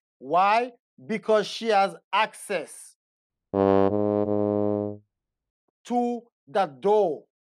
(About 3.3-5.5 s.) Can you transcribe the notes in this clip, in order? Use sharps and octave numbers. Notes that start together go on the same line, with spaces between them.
G2
G#2
G#2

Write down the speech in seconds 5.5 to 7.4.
to that door